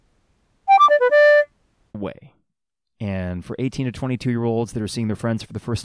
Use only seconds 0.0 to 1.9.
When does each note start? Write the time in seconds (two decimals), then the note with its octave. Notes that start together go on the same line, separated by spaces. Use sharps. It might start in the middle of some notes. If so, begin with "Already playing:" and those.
0.68 G5
0.79 D6
0.90 D5
1.00 B4
1.11 D5